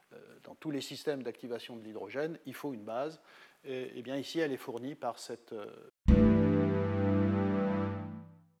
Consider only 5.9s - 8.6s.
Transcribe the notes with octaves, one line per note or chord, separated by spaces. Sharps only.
G2 E3 A3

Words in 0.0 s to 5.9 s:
dans tous les systèmes d'activation de l'hydrogène, il faut une base. Et, eh bien ici, elle est fournie par, cette, euh,